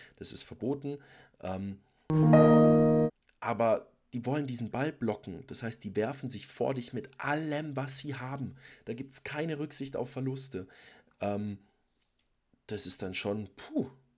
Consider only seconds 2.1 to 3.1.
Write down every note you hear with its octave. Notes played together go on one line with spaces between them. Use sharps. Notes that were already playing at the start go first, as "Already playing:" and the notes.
Already playing: D#3
A#3
A#4 D#5
A#3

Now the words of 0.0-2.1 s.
Das ist verboten. Ähm,